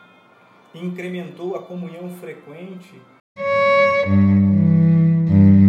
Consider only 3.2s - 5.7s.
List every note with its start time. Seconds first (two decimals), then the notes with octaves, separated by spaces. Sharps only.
3.41 C#5
4.08 G2
4.49 E3
5.29 G2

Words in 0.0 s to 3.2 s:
incrementou a comunhão frequente,